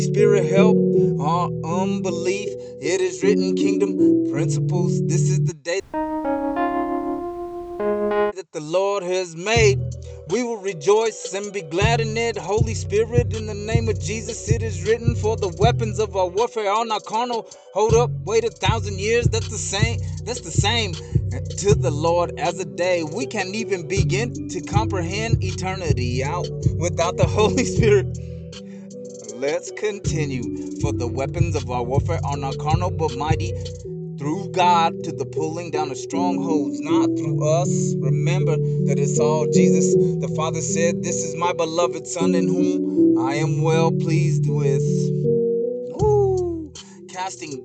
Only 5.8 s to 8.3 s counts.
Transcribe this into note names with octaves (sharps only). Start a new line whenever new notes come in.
D#4
C#4
F4
G#3
G#3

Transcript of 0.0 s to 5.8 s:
Spirit, help our unbelief. It is written, kingdom principles. This is the day